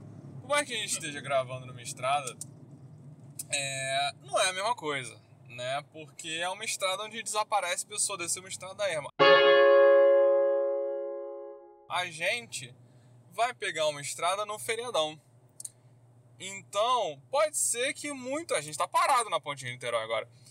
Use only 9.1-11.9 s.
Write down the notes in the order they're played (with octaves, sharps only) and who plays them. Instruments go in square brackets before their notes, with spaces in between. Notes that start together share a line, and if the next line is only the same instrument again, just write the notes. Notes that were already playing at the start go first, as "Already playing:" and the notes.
[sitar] F4 G#4 C#5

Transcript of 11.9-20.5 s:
A gente vai pegar uma estrada no feriadão. Então, pode ser que muito. A gente tá parado na ponte de Niterói agora.